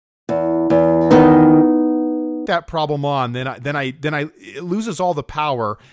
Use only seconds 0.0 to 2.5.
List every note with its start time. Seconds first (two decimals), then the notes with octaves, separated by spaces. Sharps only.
0.29 E2
0.70 E2
1.11 D#3 B3 D#4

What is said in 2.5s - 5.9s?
that problem on, then I, then I then I it loses all the power,